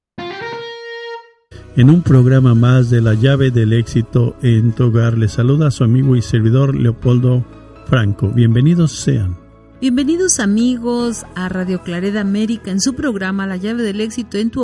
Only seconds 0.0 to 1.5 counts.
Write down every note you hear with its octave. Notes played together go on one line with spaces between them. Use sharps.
F4
G4
A#4
A#4